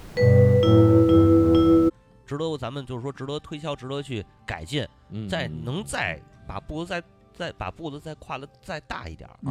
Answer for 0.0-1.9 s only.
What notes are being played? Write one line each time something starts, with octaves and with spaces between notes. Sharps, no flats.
G2 B2 B4
F#2 A2 E4
E2 G2 E4
E2
E4